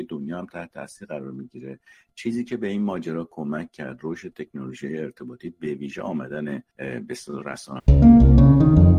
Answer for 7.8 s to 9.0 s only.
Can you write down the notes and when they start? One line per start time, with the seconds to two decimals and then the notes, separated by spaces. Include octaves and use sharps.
7.88 C#2
8.02 A#3
8.20 C2
8.38 C#3
8.60 D#3
8.76 F2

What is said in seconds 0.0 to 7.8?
دنیا هم تحت تاثیر قرار می‌گیره چیزی که به این ماجرا کمک کرد رشد تکنولوژی ارتباطی به ویژه آمدن به رسانه